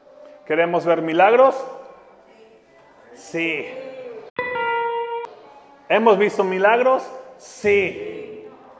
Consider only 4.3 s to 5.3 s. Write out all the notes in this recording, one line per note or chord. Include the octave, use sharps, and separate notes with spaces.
B4
A#4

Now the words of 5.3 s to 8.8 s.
¿Hemos visto milagros? Sí.